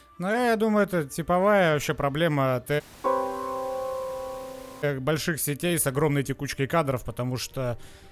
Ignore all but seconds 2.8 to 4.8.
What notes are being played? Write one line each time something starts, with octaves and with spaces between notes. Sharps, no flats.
C4 G4 B4 C#5